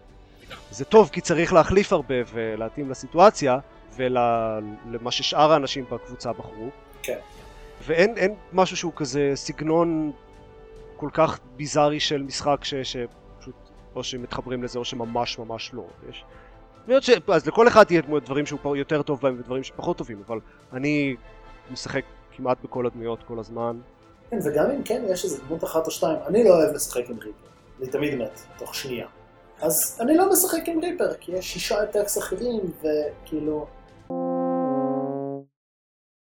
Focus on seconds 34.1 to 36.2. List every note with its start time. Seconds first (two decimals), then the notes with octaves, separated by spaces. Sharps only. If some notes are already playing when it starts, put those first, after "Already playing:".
Already playing: F3 C4
34.67 C#3